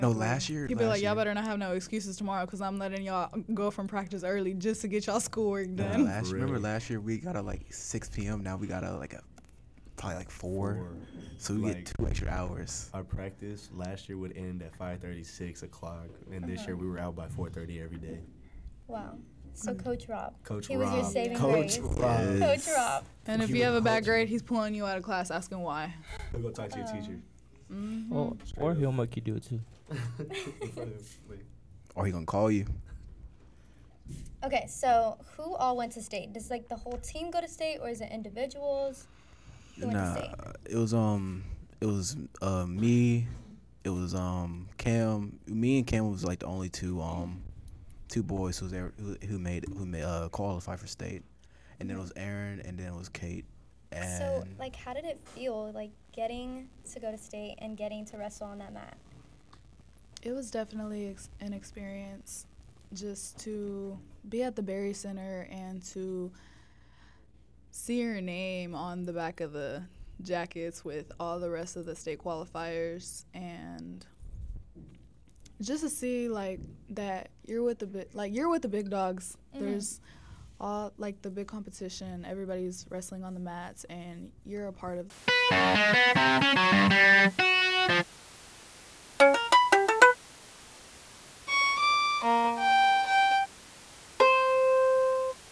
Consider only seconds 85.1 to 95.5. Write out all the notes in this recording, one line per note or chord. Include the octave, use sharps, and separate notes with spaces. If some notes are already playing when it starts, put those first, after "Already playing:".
B4
F#2
G#3
B3
C3
C#4
F#3
G2
G3
F#4
F3
C#4
A#4
B5
G4
A4
B4
C#6
D6
A#3
G5
G5
C5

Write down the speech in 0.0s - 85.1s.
No, last year. He'd be last like, y'all better not have no excuses tomorrow because I'm letting y'all go from practice early just to get y'all schoolwork No, done. last For remember last year we got a like 6 p.m. Now we got a like a probably like four, Four. so we Like- get two extra hours. Our practice last year would end at five thirty, six o'clock, and this year we were out by 4:30 every day. Wow. So Coach Rob. Coach he Rob. was your saving Coach grace. Rob. Coach Rob. And if you have a bad grade, he's pulling you out of class asking why. We'll go talk to your teacher. Mm-hmm. Or, or he'll make you do it too. In front of- wait. Or he gonna call you. Okay, so who all went to state? Does like the whole team go to state, or is it individuals? Who went to Nah, it was um, it was uh me, it was um Cam. Me and Cam was like the only two um two boys who was there who, who made who made uh qualify for state, and then it was Aaron, and then it was Kate. And So, like, how did it feel, like, getting to go to state and getting to wrestle on that mat? It was definitely ex- an experience just to be at the Berry Center and to see your name on the back of the jackets with all the rest of the state qualifiers and just to see like that you're with the big like you're with the big dogs. Mhm. There's all like the big competition, everybody's wrestling on the mats and you're a part of